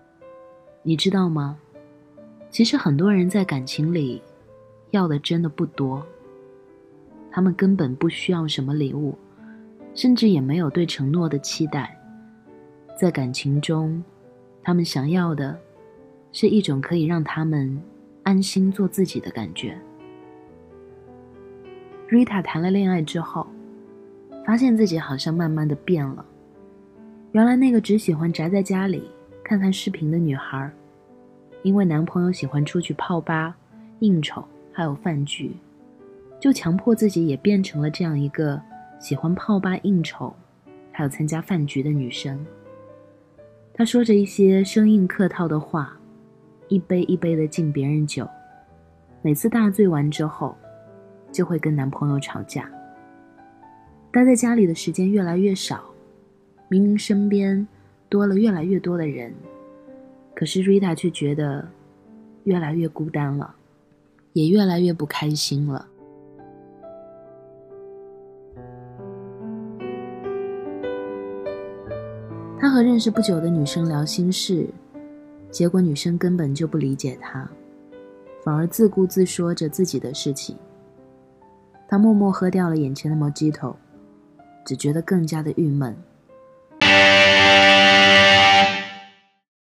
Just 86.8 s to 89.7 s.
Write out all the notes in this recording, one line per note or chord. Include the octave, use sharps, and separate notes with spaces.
G3 D4